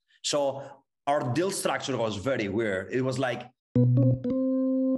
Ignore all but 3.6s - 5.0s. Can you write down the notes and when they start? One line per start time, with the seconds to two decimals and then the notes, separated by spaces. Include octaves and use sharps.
3.75 B2 B3
3.97 C#4
4.03 C4
4.24 B3
4.30 C4